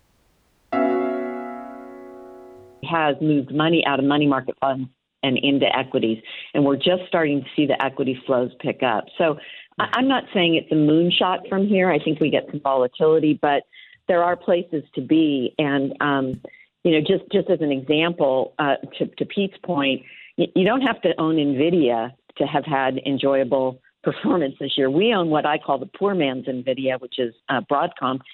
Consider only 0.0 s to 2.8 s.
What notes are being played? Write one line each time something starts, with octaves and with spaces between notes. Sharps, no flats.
B3 C#4 F#4 E5 F5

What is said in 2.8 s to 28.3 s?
has moved money out of money market funds and into equities. And we're just starting to see the equity flows pick up. So I'm not saying it's a moonshot from here. I think we get some volatility, but there are places to be. And, um, you know, just, just as an example, uh, to, to Pete's point, you don't have to own NVIDIA to have had enjoyable performance this year. We own what I call the poor man's NVIDIA, which is uh, Broadcom.